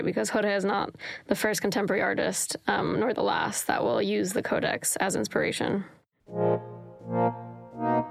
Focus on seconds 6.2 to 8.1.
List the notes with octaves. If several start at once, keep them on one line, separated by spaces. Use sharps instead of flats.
A#2 F3 G#3
A#2 F3 A#3
B2 A#3 D#4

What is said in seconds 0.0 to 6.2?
Because Jorge is not the first contemporary artist, um, nor the last that will use the codex as inspiration.